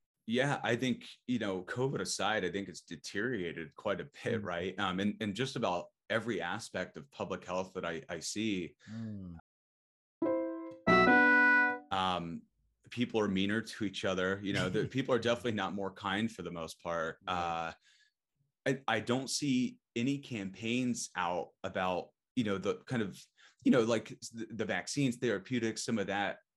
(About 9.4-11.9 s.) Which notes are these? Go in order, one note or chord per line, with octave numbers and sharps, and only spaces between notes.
E4 C5
B1 F#4 E5
B3 D4 B4 F#5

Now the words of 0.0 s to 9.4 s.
Yeah, I think, you know, COVID aside, I think it's deteriorated quite a bit, mm. right? Um, and, and just about every aspect of public health that I, I see, mm.